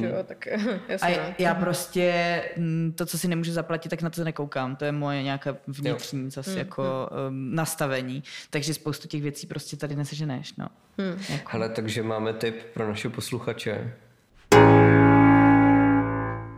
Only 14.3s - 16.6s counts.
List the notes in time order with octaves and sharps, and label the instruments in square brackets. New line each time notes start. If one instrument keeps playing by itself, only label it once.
[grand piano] A1 A#5 [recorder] C#4 [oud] G#4